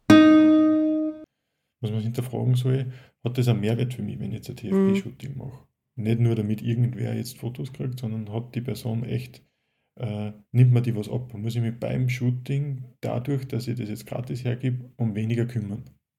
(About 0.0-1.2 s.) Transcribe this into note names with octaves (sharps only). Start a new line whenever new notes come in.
D#4